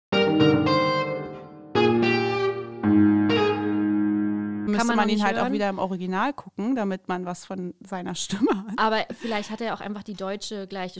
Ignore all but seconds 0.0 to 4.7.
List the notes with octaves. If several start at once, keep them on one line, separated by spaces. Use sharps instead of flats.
G3 A#4
D#3
D3 A#4
D3
C5
A#2 G#4
G4
G#2
A#4
G#4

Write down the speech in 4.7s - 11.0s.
müsste man man, ihn nicht halt auch hören. wieder im Original gucken, damit man was von seiner Stimme hat. Aber vielleicht hat er auch einfach die deutsche gleiche